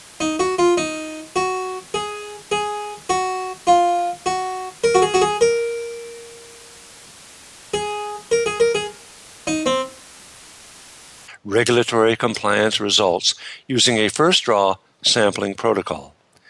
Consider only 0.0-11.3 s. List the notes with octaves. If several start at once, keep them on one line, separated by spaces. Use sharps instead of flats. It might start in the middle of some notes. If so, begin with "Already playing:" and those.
D#4
F#4
F4
D#4
F#4
G#4
G#4
F#4
F4
F#4
A#4
F#4
G#4
F#4
G#4
A#4
G#4
A#4
G#4
A#4
G#4
D#4
C4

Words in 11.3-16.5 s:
regulatory compliance results using a first draw sampling protocol.